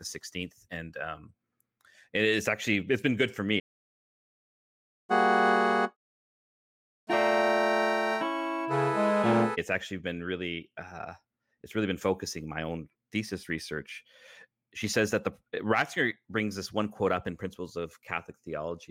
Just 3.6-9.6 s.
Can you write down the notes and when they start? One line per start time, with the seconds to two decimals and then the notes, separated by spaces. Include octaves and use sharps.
5.10 G3 A#3 F#4 G#4 F#5
7.10 A3 F4 D5 G5 A#5
8.21 C#4 E4 C#6
8.70 C#3 G#4 A4 B4
8.95 G#3
9.24 A#2 A3 A#3 C4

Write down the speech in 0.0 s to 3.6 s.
Sixteenth, and um, it's actually it's been good for me.